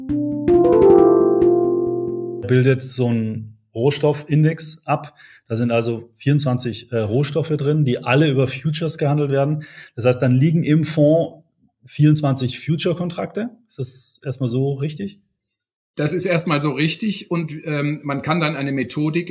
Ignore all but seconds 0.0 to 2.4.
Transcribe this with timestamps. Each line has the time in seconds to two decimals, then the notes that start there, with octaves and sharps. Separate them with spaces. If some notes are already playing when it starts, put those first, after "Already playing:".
Already playing: C4
0.09 B2 D4
0.32 A3
0.48 F4
0.54 B2 E4
0.64 B4
0.73 A4
0.76 C4
0.82 G4
0.90 F4
0.98 B2 E4
1.20 A3
1.42 B2 F4
1.64 C4
1.86 B2
2.08 A3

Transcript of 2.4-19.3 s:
bildet so einen Rohstoffindex ab. Da sind also 24 äh, Rohstoffe drin, die alle über Futures gehandelt werden. Das heißt, dann liegen im Fonds 24 Future-Kontrakte. Ist das erstmal so richtig? Das ist erstmal so richtig und ähm, man kann dann eine Methodik